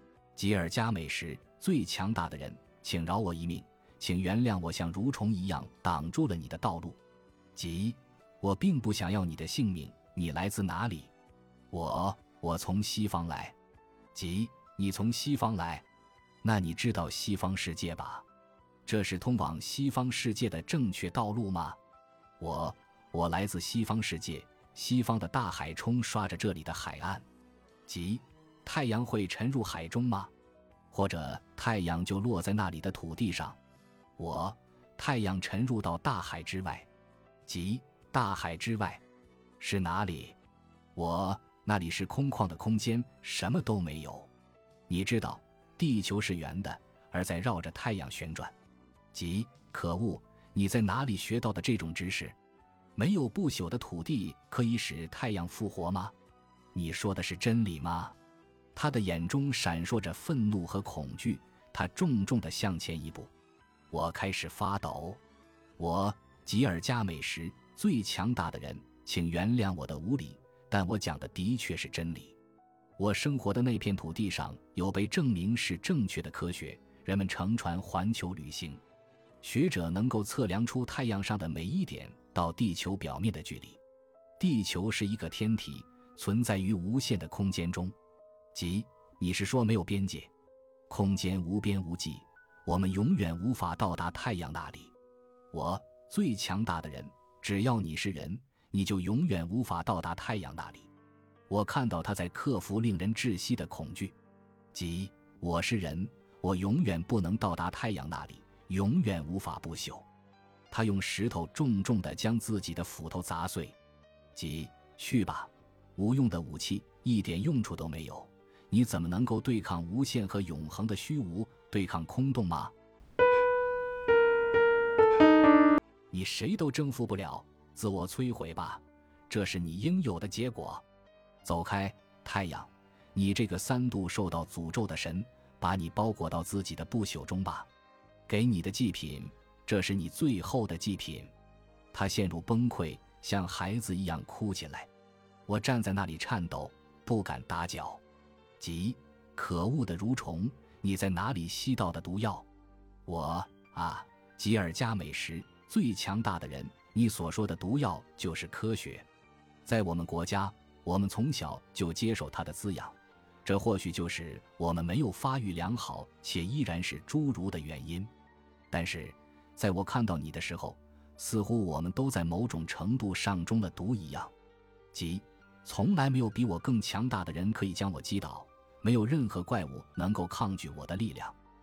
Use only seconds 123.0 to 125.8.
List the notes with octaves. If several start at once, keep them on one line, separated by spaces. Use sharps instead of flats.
B4
A#4
A#4
A4
D#4
D4